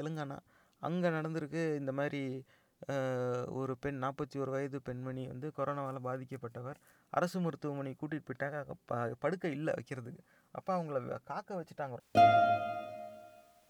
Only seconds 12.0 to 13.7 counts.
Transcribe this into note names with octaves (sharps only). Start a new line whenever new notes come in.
D#5 F5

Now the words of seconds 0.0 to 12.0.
தெலுங்கானா. அங்கே நடந்திருக்கு இந்த மாதிரி ஒரு பெண் நாற்பத்தி ஒரு வயது பெண்மணி வந்து கொரோனாவால் பாதிக்கப்பட்டவர். அரசு மருத்துவமனை கூட்டிகிட்டு போயிட்டாங்க. ப படுக்கை இல்லை வைக்கிறதுக்கு. அப்போ அவங்கள காக்க வச்சுட்டாங்க